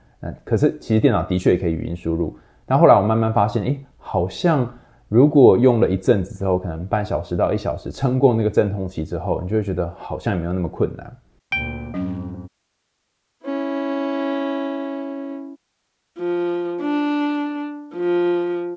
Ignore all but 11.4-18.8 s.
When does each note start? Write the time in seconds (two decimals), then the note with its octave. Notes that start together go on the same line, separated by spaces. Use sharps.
11.52 D2 A#2 G5
11.94 F2 G#2 F#3 C#4
13.45 C#4 E4
16.18 F3
16.81 D4
17.95 F3